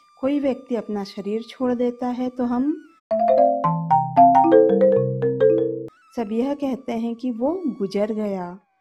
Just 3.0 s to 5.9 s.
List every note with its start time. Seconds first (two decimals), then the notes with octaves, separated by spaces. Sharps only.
3.11 A3 E5
3.20 F5
3.28 C5 E5
3.37 C4 D5 F5
3.64 E3 A5 C6
3.91 C3 G5 A#5
4.16 C4 F5 A5
4.35 G5 A#5
4.44 E4
4.52 A4 C5
4.69 G3 A#4
4.81 C5
4.92 A#4
4.96 C3
5.22 C4 A#4
5.40 A4 C5
5.50 E4
5.58 A#4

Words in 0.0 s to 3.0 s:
कोई व्यक्ति अपना शरीर छोड़ देता है तो हम